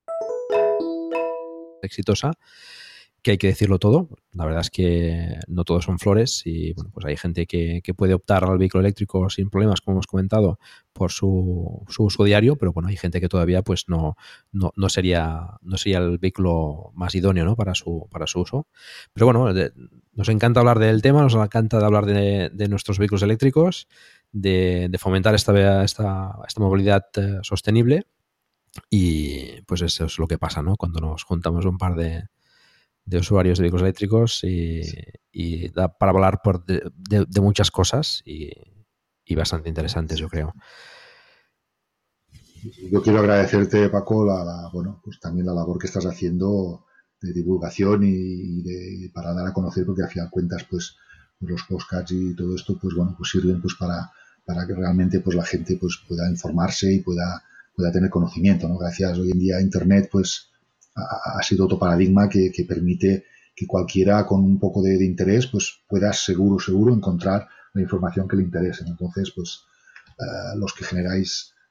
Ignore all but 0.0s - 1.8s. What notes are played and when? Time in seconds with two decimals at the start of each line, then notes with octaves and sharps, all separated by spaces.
0.08 E5
0.21 A4
0.29 B4
0.50 G#4 B4 E5 B5
0.80 E4
1.11 B4 E5 B5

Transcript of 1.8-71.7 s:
exitosa que hay que decirlo todo. La verdad es que no todos son flores y bueno, pues hay gente que, puede optar al vehículo eléctrico sin problemas, como hemos comentado, por su, uso diario, pero bueno, hay gente que todavía pues no, no, sería, no sería el vehículo más idóneo ¿no? para, su, para su uso. Pero bueno, nos encanta hablar del tema, nos encanta hablar de, nuestros vehículos eléctricos, de, fomentar esta, esta, esta movilidad eh, sostenible. Y pues eso es lo que pasa, ¿no? Cuando nos juntamos un par de, de usuarios de vehículos eléctricos y, da para hablar por de, muchas cosas y, bastante interesantes, yo creo. Yo quiero agradecerte, Paco, la, bueno, pues también la labor que estás haciendo de divulgación y, de, para dar a conocer, porque al final cuentas, pues, pues, los postcards y todo esto, pues bueno, pues sirven pues para, para que realmente pues la gente pues pueda informarse y pueda, pueda tener conocimiento, ¿no? Gracias hoy en día a internet, pues ha, sido otro paradigma que, permite que cualquiera con un poco de, interés pues pueda seguro, seguro encontrar la información que le interese. Entonces, pues eh, los que generáis